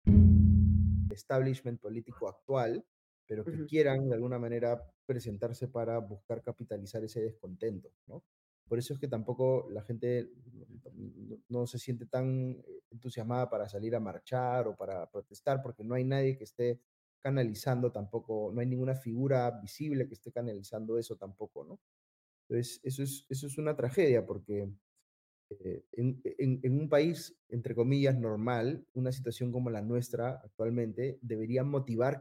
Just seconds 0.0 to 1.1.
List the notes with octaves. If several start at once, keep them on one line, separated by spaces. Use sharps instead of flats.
B1 F2 G#2 G#3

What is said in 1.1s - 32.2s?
establishment político actual, pero que quieran de alguna manera presentarse para buscar capitalizar ese descontento, ¿no? Por eso es que tampoco la gente no, se siente tan eh, entusiasmada para salir a marchar o para protestar, porque no hay nadie que esté canalizando tampoco, no hay ninguna figura visible que esté canalizando eso tampoco, ¿no? Entonces, eso es, eso es una tragedia, porque eh, en, un país, entre comillas, normal, una situación como la nuestra actualmente debería motivar